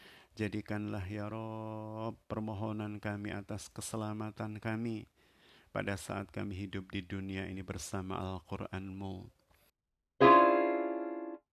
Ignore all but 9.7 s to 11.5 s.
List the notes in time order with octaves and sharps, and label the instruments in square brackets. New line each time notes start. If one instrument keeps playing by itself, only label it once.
[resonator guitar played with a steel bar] C#4 D4 E4 F4 G#4 C5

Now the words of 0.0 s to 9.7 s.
Jadikanlah ya Rob permohonan kami atas keselamatan kami pada saat kami hidup di dunia ini bersama Al-Qur'anmu.